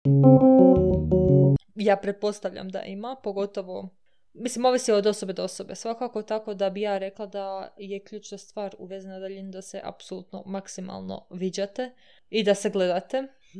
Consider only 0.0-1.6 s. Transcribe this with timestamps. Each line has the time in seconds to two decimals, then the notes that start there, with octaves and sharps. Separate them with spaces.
0.05 C#3
0.24 C4
0.41 C4
0.59 F#3
0.76 D#2
0.94 D#2
1.12 F#3
1.28 C#3